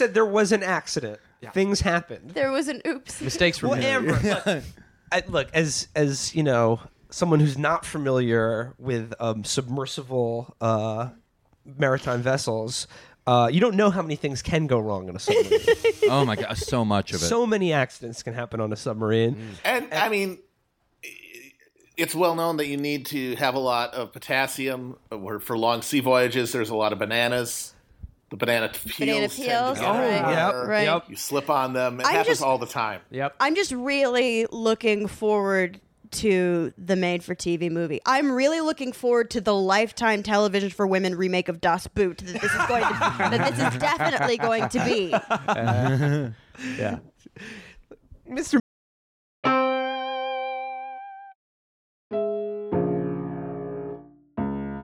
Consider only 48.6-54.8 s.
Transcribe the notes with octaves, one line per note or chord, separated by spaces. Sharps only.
C4 C5 G5
G#3 E5
A#1 C#3 F3
C#2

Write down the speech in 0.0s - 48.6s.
said there was an accident. Things happened. there was an oops. Mistakes were Well, made. Amber, look, I, look as as you know, someone who's not familiar with um, submersible uh, maritime vessels, uh, you don't know how many things can go wrong on a submarine. oh my god, so much of it. so many accidents can happen on a submarine. And I mean, it's well known that you need to have a lot of potassium Or for long sea voyages. There's a lot of bananas. The banana peels. Banana tend to peels, get in right. Yep, Right. yep. You slip on them. It I'm happens just- all the time. Yep. I'm just really looking forward to the made for TV movie. I'm really looking forward to the Lifetime Television for Women remake of Das Boot that this is going to that this is definitely going to be. Yeah. Mr.